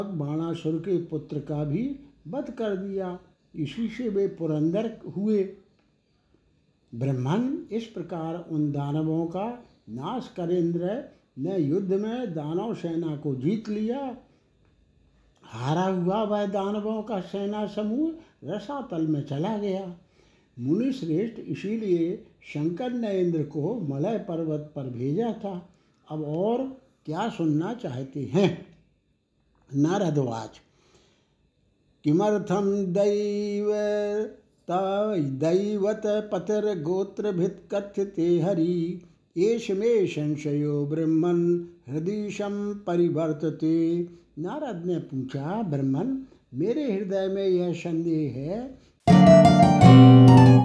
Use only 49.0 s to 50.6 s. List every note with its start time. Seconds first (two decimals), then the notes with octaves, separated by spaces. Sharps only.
49.07 D3 F#3 A#3 D4 F5
49.26 E5
49.45 F5
49.62 G5
49.81 B2 G3 C4 F#5
50.28 A#5
50.37 A5
50.46 G#5